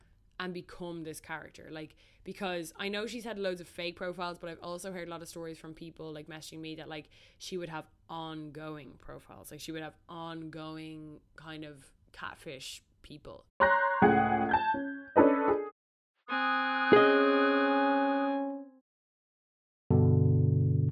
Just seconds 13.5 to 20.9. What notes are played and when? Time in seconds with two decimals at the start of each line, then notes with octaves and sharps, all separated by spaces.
13.60 C#5 A#5 C6 F#6 G6 A#6
14.02 C#2 A2 G#4 F#5 G5 G#6
14.49 A5 G6 G#6
14.74 C#4
15.16 C#4 D4 A4 B4 D#5
15.48 G#4
16.29 C4 G#5 D#6 F#6
16.93 C#4 G#4 D#5
19.91 G2 B2 D3